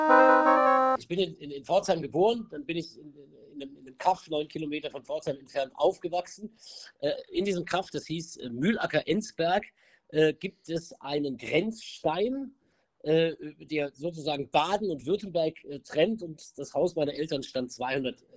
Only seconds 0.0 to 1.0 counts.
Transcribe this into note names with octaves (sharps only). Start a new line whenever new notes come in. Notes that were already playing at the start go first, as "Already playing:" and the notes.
Already playing: D#4
C4 B4
C5
B4
C4 C#5
D5
C#5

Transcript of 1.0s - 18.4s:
Ich bin in, in, in Pforzheim geboren, dann bin ich in, in in einem, in einem Kaff, neun Kilometer von Pforzheim entfernt, aufgewachsen. Äh, in diesem Kaff, das hieß äh, Mühlacker-Enzberg, äh, gibt es einen Grenzstein, äh, der sozusagen Baden und Württemberg äh, trennt und das Haus meiner Eltern stand 200